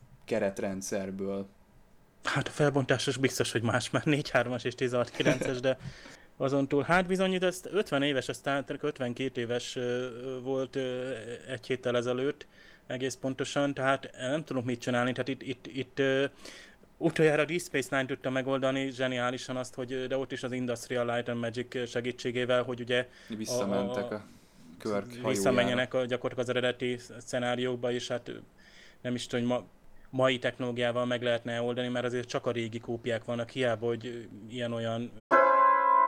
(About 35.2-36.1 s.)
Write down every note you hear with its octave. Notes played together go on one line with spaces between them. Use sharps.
C#4 E4 B4 C5